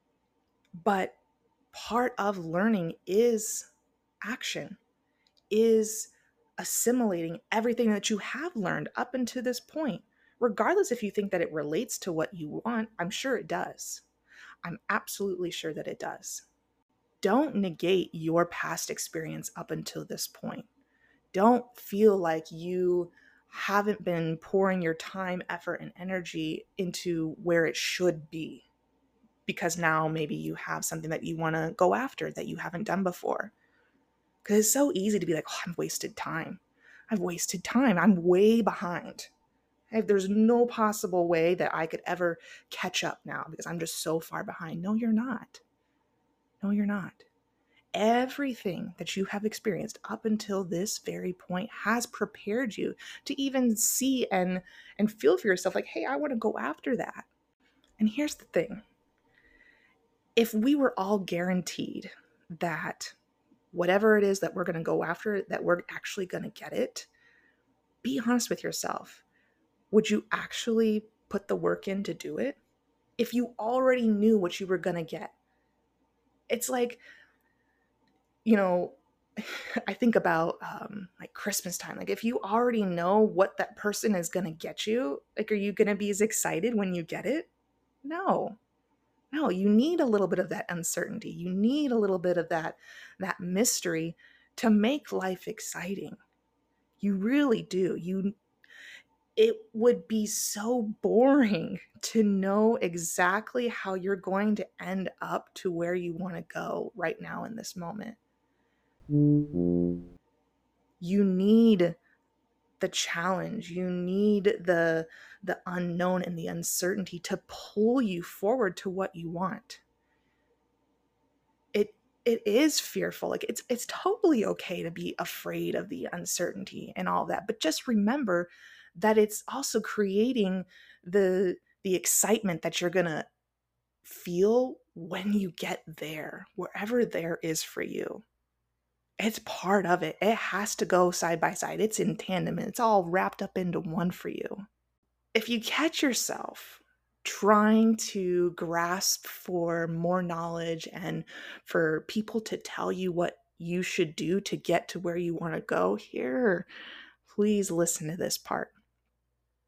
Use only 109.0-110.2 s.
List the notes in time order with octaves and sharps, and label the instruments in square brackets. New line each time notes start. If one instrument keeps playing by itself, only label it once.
[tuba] D3
F2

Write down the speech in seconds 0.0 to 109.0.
But part of learning is action is assimilating everything that you have learned up until this point, regardless if you think that it relates to what you want. I'm sure it does. I'm absolutely sure that it does. Don't negate your past experience up until this point. don't feel like you haven't been pouring your time, effort, and energy into where it should be because now maybe you have something that you want to go after that you haven't done before. Because it's so easy to be like, oh, I've wasted time. I've wasted time. I'm way behind. there's no possible way that I could ever catch up now because I'm just so far behind. No, you're not. No, you're not everything that you have experienced up until this very point has prepared you to even see and and feel for yourself like hey i want to go after that and here's the thing if we were all guaranteed that whatever it is that we're going to go after that we're actually going to get it be honest with yourself would you actually put the work in to do it if you already knew what you were going to get it's like you know, I think about um, like Christmas time. Like, if you already know what that person is going to get you, like, are you going to be as excited when you get it? No, no. You need a little bit of that uncertainty. You need a little bit of that that mystery to make life exciting. You really do. You. It would be so boring to know exactly how you're going to end up to where you want to go right now in this moment